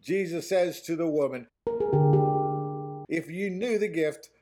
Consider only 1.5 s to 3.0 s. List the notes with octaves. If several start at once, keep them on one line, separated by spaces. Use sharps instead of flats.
A#4
G#4
D3 G4
G4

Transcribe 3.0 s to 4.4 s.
If you knew the gift